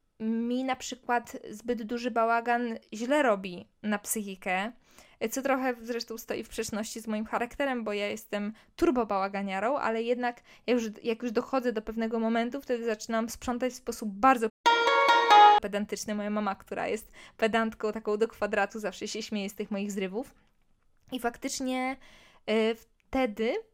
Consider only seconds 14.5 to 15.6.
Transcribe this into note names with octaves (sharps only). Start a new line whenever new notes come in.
A#4
C#5
A#4
G#4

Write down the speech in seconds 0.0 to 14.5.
mi na przykład zbyt duży bałagan źle robi na psychikę, co trochę zresztą stoi w sprzeczności z moim charakterem, bo ja jestem turbo bałaganiarą, ale jednak jak już, jak już dochodzę do pewnego momentu, wtedy zaczynam sprzątać w sposób bardzo